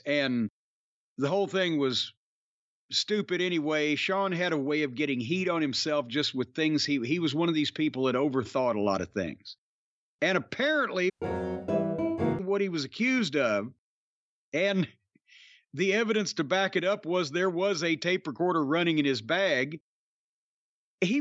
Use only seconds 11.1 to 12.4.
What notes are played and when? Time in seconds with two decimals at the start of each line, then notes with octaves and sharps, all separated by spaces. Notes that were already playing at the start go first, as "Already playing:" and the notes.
11.22 F2 F#3 F#4 A#4
11.68 E3 G3 B4 E5
11.98 E4
12.18 C#3 E3 A#3 F#4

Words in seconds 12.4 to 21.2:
what he was accused of and the evidence to back it up was there was a tape recorder running in his bag. He